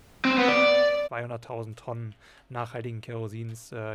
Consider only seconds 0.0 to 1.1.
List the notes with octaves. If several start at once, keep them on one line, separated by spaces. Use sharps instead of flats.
C4
B3
D5